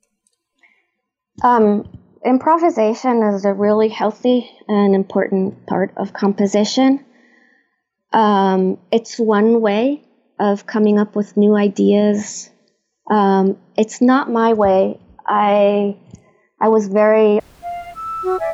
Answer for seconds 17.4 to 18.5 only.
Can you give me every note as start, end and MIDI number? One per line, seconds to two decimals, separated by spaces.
17.63 17.91 77
17.95 18.38 88
18.24 18.39 66
18.40 18.49 74
18.40 18.51 76
18.40 18.49 80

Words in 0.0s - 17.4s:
Um, improvisation is a really healthy and important part of composition. Um, it's one way of coming up with new ideas. Um, it's not my way. I I was very,